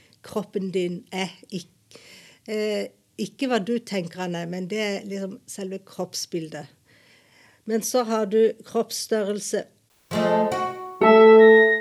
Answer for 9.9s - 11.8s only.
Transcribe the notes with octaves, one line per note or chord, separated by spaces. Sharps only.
F3 G#3 A3
F#4
A3 A4 E5 A5
A#6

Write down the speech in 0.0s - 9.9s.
kroppen din er. Ikke, eh, ikke hva du tenker han er, men det er liksom selve kroppsbildet. Men så har du kroppsstørrelse,